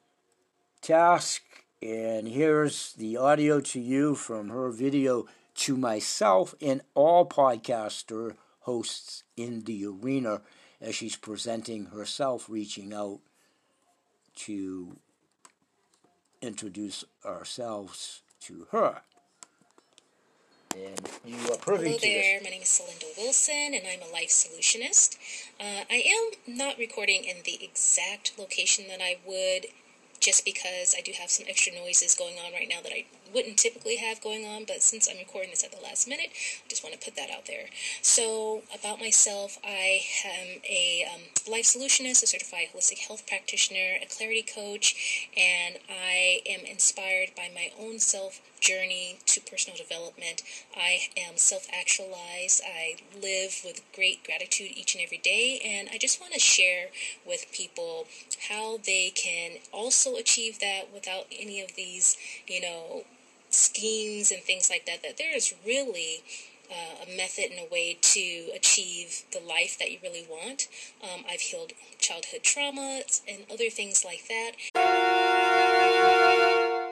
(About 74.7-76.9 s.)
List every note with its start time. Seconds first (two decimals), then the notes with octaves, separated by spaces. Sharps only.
74.75 F4 F#4 A#4 F5